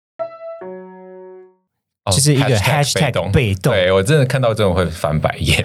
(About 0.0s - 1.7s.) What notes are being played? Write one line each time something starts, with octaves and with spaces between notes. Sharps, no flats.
E5
F#3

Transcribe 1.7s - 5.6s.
就是一个 hashtag 被动对我真的看到这种会翻白眼。